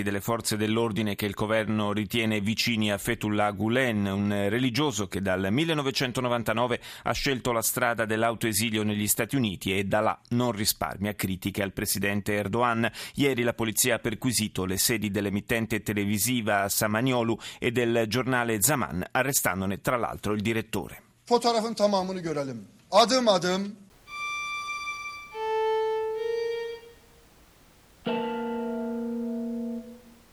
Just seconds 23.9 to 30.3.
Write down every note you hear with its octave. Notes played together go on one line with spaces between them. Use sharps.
D6
A4
A#4
A#3 A#4 B4 E5 A5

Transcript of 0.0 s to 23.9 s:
delle forze dell'ordine che il governo ritiene vicini a Fethullah Gulen, un religioso che dal 1999 ha scelto la strada dell'autoesilio negli Stati Uniti e da là non risparmia critiche al presidente Erdogan. Ieri la polizia ha perquisito le sedi dell'emittente televisiva Samaniolu e del giornale Zaman, arrestandone tra l'altro il direttore. Fotoğrafın tamamını görelim. Adım adım,